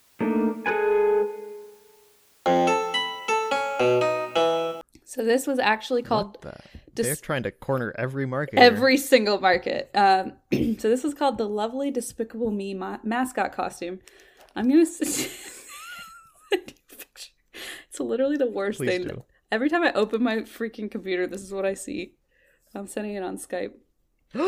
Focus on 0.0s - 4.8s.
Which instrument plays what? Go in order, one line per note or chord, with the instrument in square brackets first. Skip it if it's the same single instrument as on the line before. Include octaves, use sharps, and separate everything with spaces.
[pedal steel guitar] A3 A#3 D4 D#4
G#3 G#4 A4 B4 G#5
[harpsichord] F2
A4
B5
A4
C#4
B2
D#4
E3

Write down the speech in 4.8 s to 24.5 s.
so this was actually called the? Dis- They're trying to corner every market. every single market um so this was called the lovely despicable me ma- mascot costume i'm gonna s- send you a picture. It's literally the worst Please thing do. every time i open my freaking computer this is what i see i'm sending it on skype